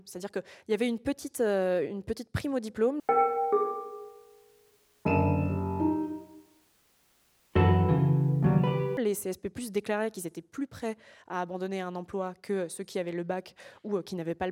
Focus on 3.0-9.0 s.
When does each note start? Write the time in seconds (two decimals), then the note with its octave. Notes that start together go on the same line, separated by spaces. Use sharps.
3.09 A#4 G5
3.52 G#4
5.05 F#1 D3 D#7 E7
5.49 G4
5.80 D#4 G4
7.55 F#2 E3 F#4 A4 B4
7.89 C#3 E3
8.43 D#2 F#3 G3
8.64 G4 B4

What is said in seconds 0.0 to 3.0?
C'est-à-dire qu'il y avait une petite, euh, une petite prime au diplôme.